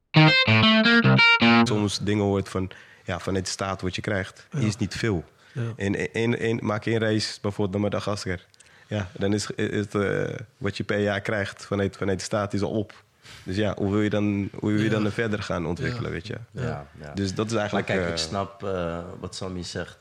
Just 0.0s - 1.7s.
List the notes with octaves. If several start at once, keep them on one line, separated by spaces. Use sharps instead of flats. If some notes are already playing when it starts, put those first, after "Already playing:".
D#3
C5
A2
A3
A#3
C2
A#4
A#2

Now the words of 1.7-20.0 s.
soms dingen hoort van, ja, vanuit de staat wat je krijgt, is niet veel. Ja. En, en, en maak een reis bijvoorbeeld naar Madagaskar. Ja, dan is, is het, eh, wat je per jaar krijgt vanuit, vanuit de staat is al op. Dus ja, hoe wil je dan, hoe wil je Ja. dan verder gaan ontwikkelen, Ja. weet je? Ja, ja. Dus dat is Maar eigenlijk... kijk, eh, ik snap eh, wat Sammy zegt.